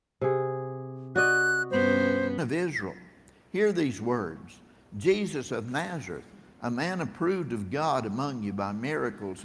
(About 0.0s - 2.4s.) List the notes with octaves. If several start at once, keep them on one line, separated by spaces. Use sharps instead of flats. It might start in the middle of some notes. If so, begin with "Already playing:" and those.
C3 G#4
F#4 D5 D#5 F#6
G2 B3 C#4 C5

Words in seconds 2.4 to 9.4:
of Israel, hear these words Jesus of Nazareth, a man approved of God among you by miracles